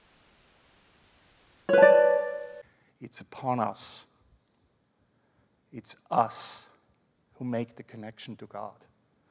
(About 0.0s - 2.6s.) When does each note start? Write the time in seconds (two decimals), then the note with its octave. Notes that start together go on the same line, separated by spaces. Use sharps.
1.69 C#5
1.73 B4
1.78 A5
1.82 D5